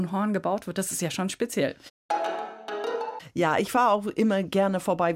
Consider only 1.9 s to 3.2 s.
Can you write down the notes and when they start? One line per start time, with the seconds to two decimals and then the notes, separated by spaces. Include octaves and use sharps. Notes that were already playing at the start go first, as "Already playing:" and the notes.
2.10 E4 F#4 G#5
2.24 F#3 A3
2.39 A3
2.68 G#3 E4
2.84 A#4 B4
3.01 A5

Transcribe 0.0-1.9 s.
ein Horn gebaut wird. Das ist ja schon speziell.